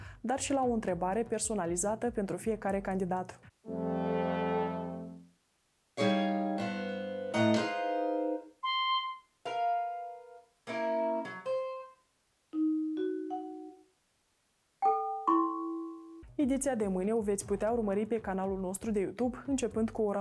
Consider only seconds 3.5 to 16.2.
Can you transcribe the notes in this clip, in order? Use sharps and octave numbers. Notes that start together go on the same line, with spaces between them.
F2 G3 A3
G3 D#4 G#4 C#5 F5
G2 B3 C5
A2 A3 B4 D#5 F#5 A#5
D#4 G#4 B4 C5 F5
C6
A#4 B4 F5
A#3 C#4 E4 A#4
F#3
C5
D#4
F#4
F#5
A4 G5
E4 C6 C#6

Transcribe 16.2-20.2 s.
Ediția de mâine o veți putea urmări pe canalul nostru de YouTube, începând cu ora